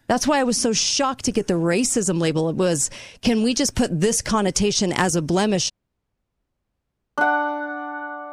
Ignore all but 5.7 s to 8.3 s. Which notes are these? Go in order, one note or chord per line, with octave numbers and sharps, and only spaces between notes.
D4 F#5